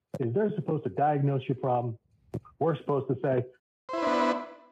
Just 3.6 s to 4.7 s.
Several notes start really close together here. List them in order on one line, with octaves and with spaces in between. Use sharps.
C5 E4 B4 D4 B3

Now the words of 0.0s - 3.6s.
is they're supposed to diagnose your problem, we're supposed to say,